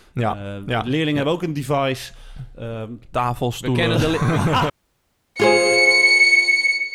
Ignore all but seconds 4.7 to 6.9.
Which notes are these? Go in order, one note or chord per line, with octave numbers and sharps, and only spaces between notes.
F4 G#4 C5 C#7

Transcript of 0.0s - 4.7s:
Ja, ja. de Leerlingen hebben ook een device. Ehm, tafel, We stoelen. kennen, de le-